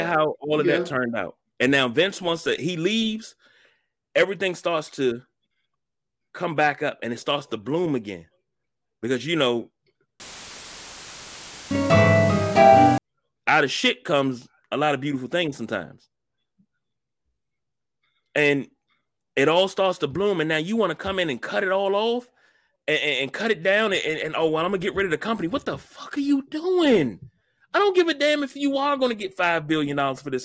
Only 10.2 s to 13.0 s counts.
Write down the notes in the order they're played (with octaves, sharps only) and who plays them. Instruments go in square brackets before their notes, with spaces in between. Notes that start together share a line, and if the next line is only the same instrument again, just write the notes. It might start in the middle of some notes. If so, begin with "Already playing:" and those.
[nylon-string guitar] C#4 D#4 C#5
[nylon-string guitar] G#2 D3 E3 [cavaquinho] E5 C#6 D6
[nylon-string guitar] E3 G3 [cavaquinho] D#5
[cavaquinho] E4 G4 A#4 [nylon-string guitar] D#5
[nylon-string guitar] B2 D4